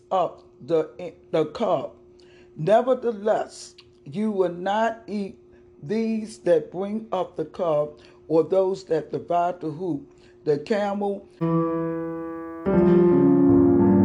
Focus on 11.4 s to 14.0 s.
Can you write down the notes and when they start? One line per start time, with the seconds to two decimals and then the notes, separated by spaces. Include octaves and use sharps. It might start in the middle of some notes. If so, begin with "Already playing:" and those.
Already playing: E3
12.66 G3
12.73 F3
13.11 C#3
13.49 A#2
13.79 G2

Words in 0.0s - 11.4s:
up the, the cub. Nevertheless, you will not eat these that bring up the cub or those that divide the hoop, the camel,